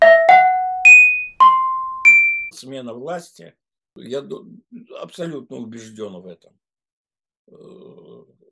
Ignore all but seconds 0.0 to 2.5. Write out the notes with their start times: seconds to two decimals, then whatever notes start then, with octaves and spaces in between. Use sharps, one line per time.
0.02 E5
0.29 F#5
0.85 D#7
1.40 C6
2.05 D7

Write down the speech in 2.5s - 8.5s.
смена власти. Я абсолютно убежден в этом. Э,